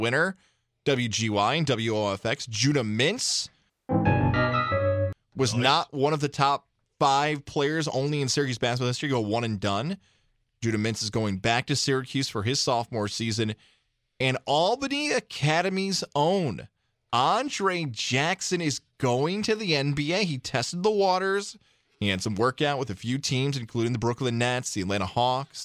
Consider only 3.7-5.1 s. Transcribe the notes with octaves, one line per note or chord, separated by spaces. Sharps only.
G#2 E3 C4
G1 C2 B2 D4 G#5 A5
B2 D#5 D6 F6 A#6 B6
D#6 E6 B6
G2 C#5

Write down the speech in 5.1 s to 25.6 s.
was nice. not one of the top five players only in Syracuse basketball history. Go one and done. Judah Mintz is going back to Syracuse for his sophomore season. And Albany Academy's own Andre Jackson is going to the NBA. He tested the waters. He had some workout with a few teams, including the Brooklyn Nets, the Atlanta Hawks,